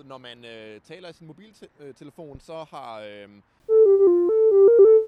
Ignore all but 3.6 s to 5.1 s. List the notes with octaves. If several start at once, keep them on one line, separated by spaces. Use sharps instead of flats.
A4
G4
G4
F4
A4
G4
A#4
G4
A4